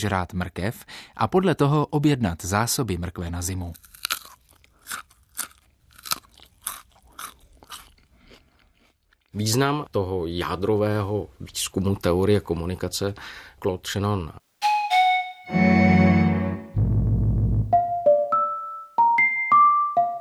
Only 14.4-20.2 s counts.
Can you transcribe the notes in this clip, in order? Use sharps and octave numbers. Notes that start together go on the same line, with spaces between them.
G#5
F#5
F#2 E3 F#3 A3 F#5
A1 G#2 B2
F5
D5
E6
A#5
C7
D6
F5